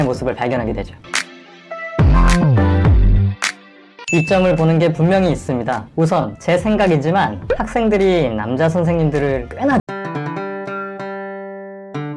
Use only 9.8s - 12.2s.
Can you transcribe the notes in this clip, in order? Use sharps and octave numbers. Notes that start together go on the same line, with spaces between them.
G3
E3
D3
E3
G3
G3
G3
D3